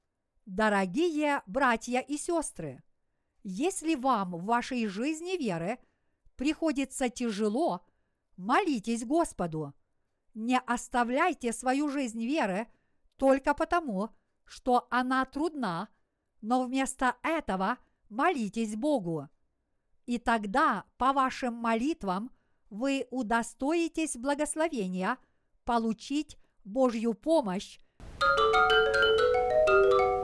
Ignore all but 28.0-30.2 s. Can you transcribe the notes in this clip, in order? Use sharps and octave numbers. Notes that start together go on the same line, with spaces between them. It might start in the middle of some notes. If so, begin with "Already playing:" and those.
C#5 D#6 F6
A4 D6 E6
F#5 D#6 F6
A4 F6 G6
C#5
F6 G6
A4
B4 E6 F#6
F#5
D#5
G4 D#6 F6
B4
D6 E6
F#5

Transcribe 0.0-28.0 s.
Дорогие братья и сестры, если вам в вашей жизни веры приходится тяжело, молитесь Господу. Не оставляйте свою жизнь веры только потому, что она трудна, но вместо этого молитесь Богу и тогда по вашим молитвам вы удостоитесь благословения получить Божью помощь